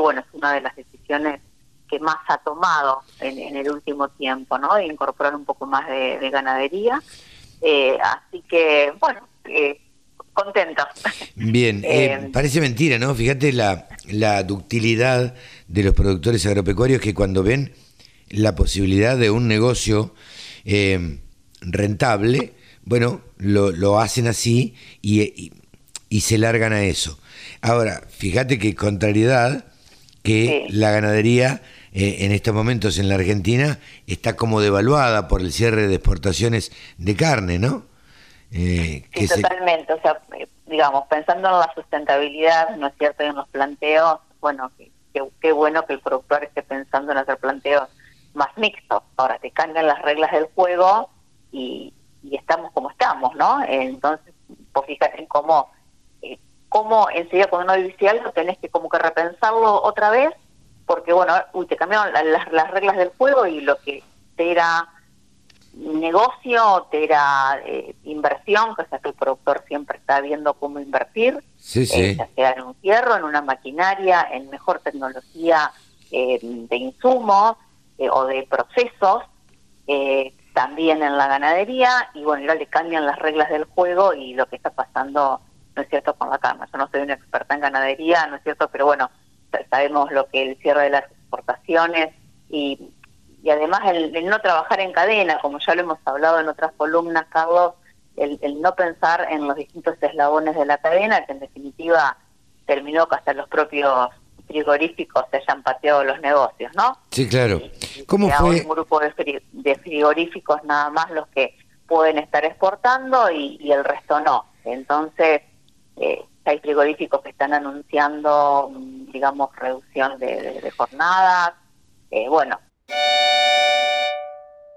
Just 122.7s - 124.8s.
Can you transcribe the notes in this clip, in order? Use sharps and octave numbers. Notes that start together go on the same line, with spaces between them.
D5 F#5